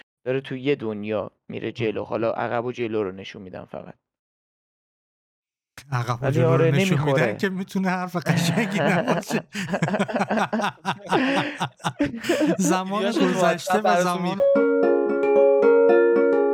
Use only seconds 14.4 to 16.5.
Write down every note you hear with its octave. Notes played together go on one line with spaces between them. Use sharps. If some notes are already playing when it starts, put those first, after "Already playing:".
Already playing: C#5
C#4 A#4
F4 G#4
C#4
G#4
C#5
C#4 A#4
F4
C#4
G#4